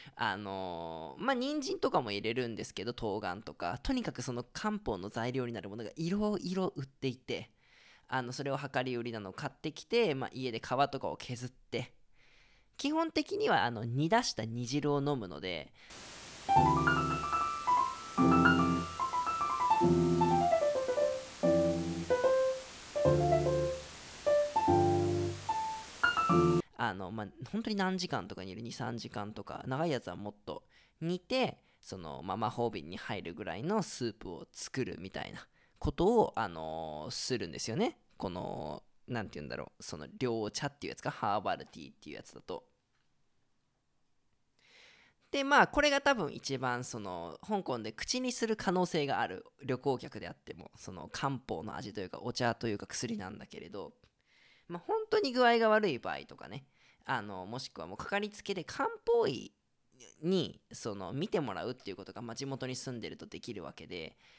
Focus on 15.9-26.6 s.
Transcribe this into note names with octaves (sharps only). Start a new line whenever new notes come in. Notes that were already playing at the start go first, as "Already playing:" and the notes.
G5
D2 C3 E3 A5
B5
D6
F6
E6
E6
D6
E6
D6
B5
C6
F2 C3 E3 D6
E6
F6
D6
C6
B5
E6
D6
C6
B5
A5
E2 C3 F3
A5
G5
F5
E5
D5
C5
B4
D5
C5
F2 E3 D5
B4
C5
D5
D2 D3 F3 C5
F5
E5
C5
D5
A5
G2 D3 F3 G5
A5
F6
E6
E2 D3 F3 D6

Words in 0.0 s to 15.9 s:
あのー、まあ人参とかも入れるんですけど冬瓜とか。とにかくその漢方の材料になるものがいろいろ売っていてあのそれを量り売りなのを買ってきて、まあ、家で皮とかを削って基本的にはあの煮出した煮汁を飲むので